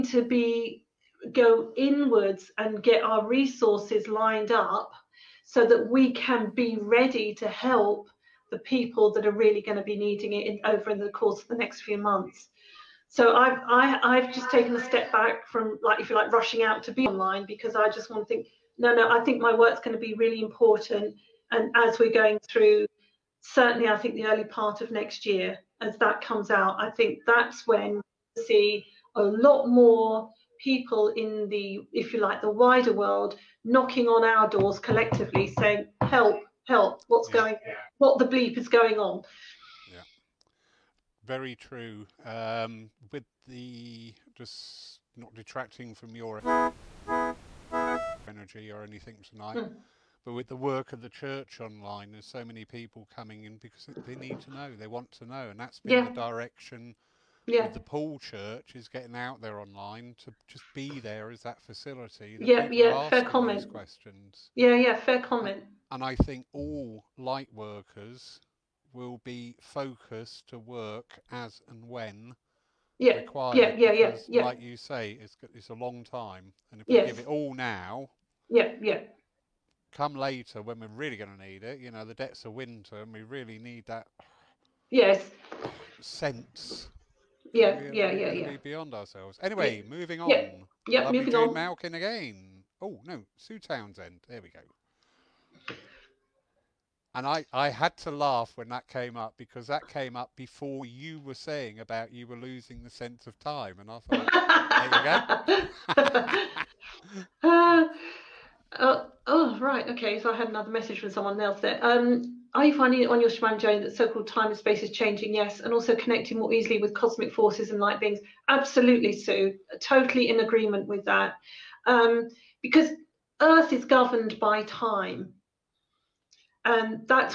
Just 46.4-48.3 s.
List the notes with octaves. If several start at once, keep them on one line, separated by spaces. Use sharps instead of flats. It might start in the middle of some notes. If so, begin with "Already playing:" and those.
B3 E4 G#4
B3 E4 G#4
B3 E4 G#4 E5
F#5
E5